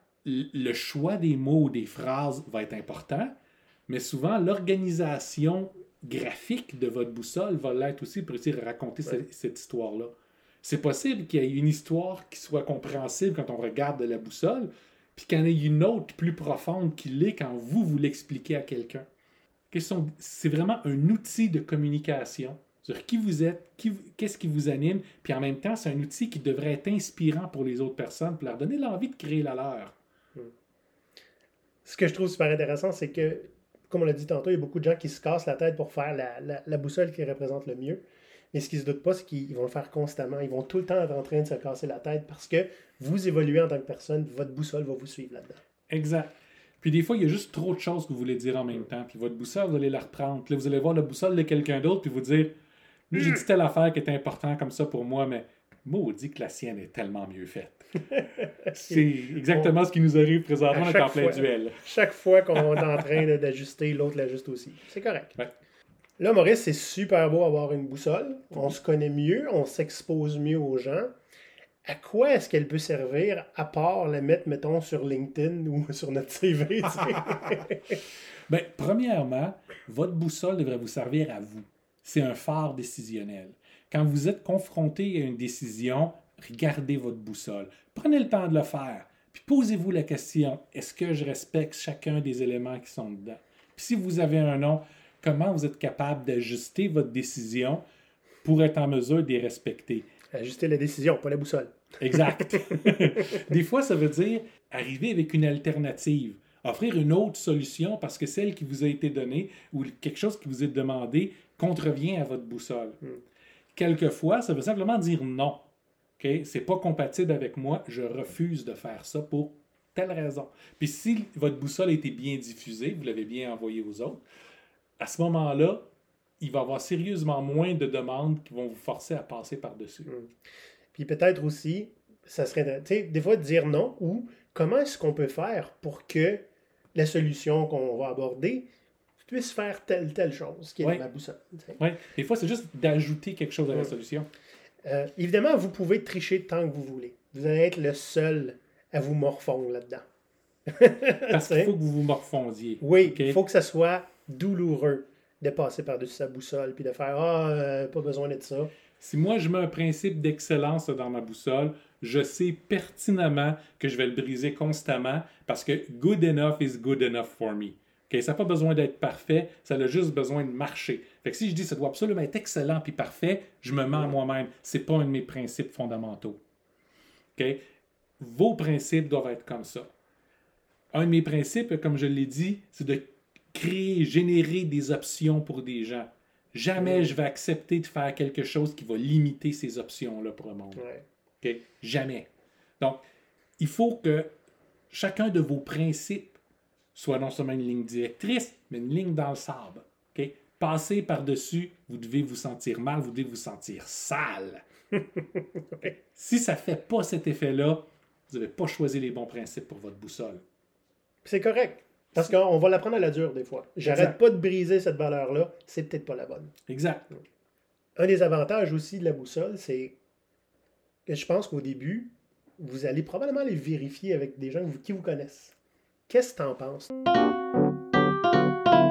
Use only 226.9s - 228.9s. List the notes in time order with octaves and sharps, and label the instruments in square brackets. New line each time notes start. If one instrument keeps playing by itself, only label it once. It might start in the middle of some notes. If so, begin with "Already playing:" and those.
Already playing: [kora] C4
F4
[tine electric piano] A#3 D4 G4 [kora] F#4
[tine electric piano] D3 F#3 B3
[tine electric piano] D3 F#3 B3 [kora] G4
[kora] F4
[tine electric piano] D3 F#3 B3 [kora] F#4
[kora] F4
[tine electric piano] D3 F#3 B3 [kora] E4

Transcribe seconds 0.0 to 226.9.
le choix des mots ou des phrases va être important, mais souvent l'organisation graphique de votre boussole va l'être aussi pour essayer de raconter ce- Ouais. cette histoire-là. C'est possible qu'il y ait une histoire qui soit compréhensible quand on regarde de la boussole, puis qu'il y en ait une autre plus profonde qui l'est quand vous, vous l'expliquez à quelqu'un. C'est vraiment un outil de communication sur qui vous êtes, qu'est-ce qui vous anime, puis en même temps, c'est un outil qui devrait être inspirant pour les autres personnes, pour leur donner l'envie de créer la leur. Ce que je trouve super intéressant, c'est que, comme on l'a dit tantôt, il y a beaucoup de gens qui se cassent la tête pour faire la, la- boussole qui représente le mieux. Mais ce qu'ils ne se doutent pas, c'est qu'ils vont le faire constamment. Ils vont tout le temps être en train de se casser la tête parce que vous évoluez en tant que personne, votre boussole va vous suivre là-dedans. Exact. Puis des fois, il y a juste trop de choses que vous voulez dire en même temps. Puis votre boussole, vous allez la reprendre. Puis là, vous allez voir la boussole de quelqu'un d'autre, puis vous dire Lui, j'ai dit telle affaire qui est importante comme ça pour moi, mais maudit que la sienne est tellement mieux faite. C'est exactement ce qui nous arrive présentement en plein duel. Chaque fois qu'on est en train d'ajuster, l'autre l'ajuste aussi. C'est correct. Ouais. Là, Maurice, c'est super beau avoir une boussole. On se connaît mieux, on s'expose mieux aux gens. À quoi est-ce qu'elle peut servir à part la mettre, mettons, sur LinkedIn ou sur notre CV? Ben, premièrement, votre boussole devrait vous servir à vous. C'est un phare décisionnel. Quand vous êtes confronté à une décision, regardez votre boussole. Prenez le temps de le faire. Puis posez-vous la question est-ce que je respecte chacun des éléments qui sont dedans? Puis si vous avez un nom, comment vous êtes capable d'ajuster votre décision pour être en mesure de les respecter? Ajuster la décision, pas la boussole. Exact. Des fois, ça veut dire arriver avec une alternative, offrir une autre solution parce que celle qui vous a été donnée ou quelque chose qui vous est demandé contrevient à votre boussole. Quelquefois, ça veut simplement dire non. OK? C'est pas compatible avec moi, je refuse de faire ça pour telle raison. Puis si votre boussole a été bien diffusée, vous l'avez bien envoyée aux autres, à ce moment-là, il va y avoir sérieusement moins de demandes qui vont vous forcer à passer par-dessus. Puis peut-être aussi, ça serait, tu sais, des fois de dire non ou comment est-ce qu'on peut faire pour que la solution qu'on va aborder puisse faire telle, telle chose qui est Ouais. dans ma boussole. Oui, des fois, c'est juste d'ajouter quelque chose à la solution. Euh, évidemment, vous pouvez tricher tant que vous voulez. Vous allez être le seul à vous morfondre là-dedans. Parce qu'il faut que vous vous morfondiez. Oui, il faut que ça soit douloureux de passer par-dessus sa boussole puis de faire Ah, euh, pas besoin de ça. Si moi, je mets un principe d'excellence dans ma boussole, je sais pertinemment que je vais le briser constamment parce que good enough is good enough for me. Ça n'a pas besoin d'être parfait, ça a juste besoin de marcher. Fait que si je dis ça doit absolument être excellent puis parfait, je me mens à moi-même. C'est pas un de mes principes fondamentaux. Vos principes doivent être comme ça. Un de mes principes, comme je l'ai dit, c'est de créer, générer des options pour des gens. Jamais je vais accepter de faire quelque chose qui va limiter ces options-là pour le monde. Ouais. Jamais. Donc, il faut que chacun de vos principes soit non seulement une ligne directrice, mais une ligne dans le sable. OK? Passez par-dessus, vous devez vous sentir mal, vous devez vous sentir sale. si ça ne fait pas cet effet-là, vous n'avez pas choisi les bons principes pour votre boussole. C'est correct. Parce qu'on va l'apprendre à la dure des fois. J'arrête pas de briser cette valeur-là, c'est peut-être pas la bonne. Exact. Un des avantages aussi de la boussole, c'est que je pense qu'au début, vous allez probablement les vérifier avec des gens qui vous connaissent. Qu'est-ce que tu en penses?